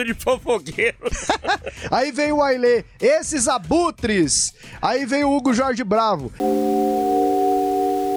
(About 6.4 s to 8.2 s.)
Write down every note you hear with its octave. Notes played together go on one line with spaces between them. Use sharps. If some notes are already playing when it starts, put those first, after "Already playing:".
Already playing: A3 D4 G4 C5 F#5
D4 G4 A#4 F#5